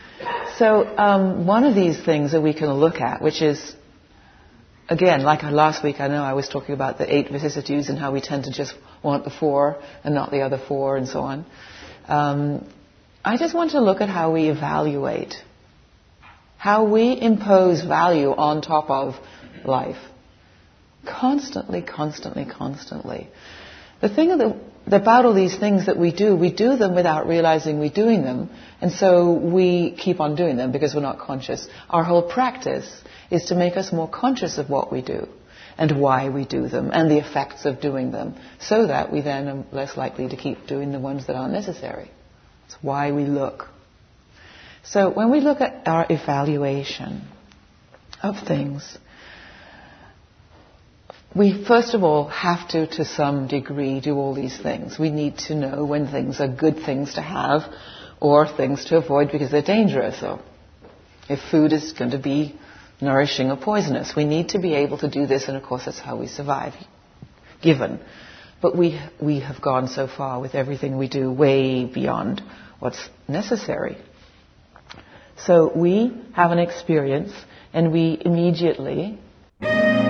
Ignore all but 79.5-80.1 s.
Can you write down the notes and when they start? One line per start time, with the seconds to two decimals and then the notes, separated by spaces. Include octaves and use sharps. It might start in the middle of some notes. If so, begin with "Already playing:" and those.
79.62 A#2 G#3 C4 D#5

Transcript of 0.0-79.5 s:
So um, one of these things that we can look at, which is again, like last week, I know I was talking about the eight vicissitudes and how we tend to just want the four and not the other four and so on. Um, I just want to look at how we evaluate, how we impose value on top of life. Constantly, constantly, constantly. The thing about all these things that we do, we do them without realizing we're doing them, and so we keep on doing them because we're not conscious. Our whole practice is to make us more conscious of what we do and why we do them and the effects of doing them so that we then are less likely to keep doing the ones that aren't necessary. It's why we look. So when we look at our evaluation of things, we first of all have to, to some degree, do all these things. We need to know when things are good things to have or things to avoid because they're dangerous. So if food is going to be nourishing or poisonous. We need to be able to do this, and of course, that's how we survive, given. But we, we have gone so far with everything we do way beyond what's necessary. So we have an experience, and we immediately,